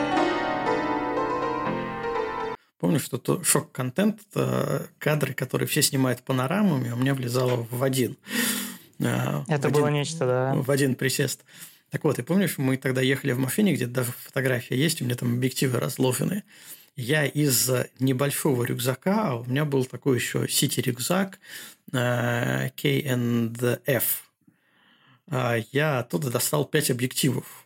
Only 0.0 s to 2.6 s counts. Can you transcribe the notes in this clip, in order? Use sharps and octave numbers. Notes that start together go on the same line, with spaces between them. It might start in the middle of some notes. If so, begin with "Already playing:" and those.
Already playing: C3 E3 A3 C#4 D4
F#4
D#4 F4
A4 B4
C5
B4
A#4 C5
C3 F3 A3
A#4
A4 B4
A4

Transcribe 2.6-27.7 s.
Помню, что то шок-контент– это кадры, которые все снимают панорамами, у меня влезало в один. Это в было один, нечто, да. В один присест. Так вот, и помнишь, мы тогда ехали в машине, где даже фотография есть, у меня там объективы разложены. Я из небольшого рюкзака, а у меня был такой еще сити-рюкзак э, K&F. А я оттуда достал 5 объективов.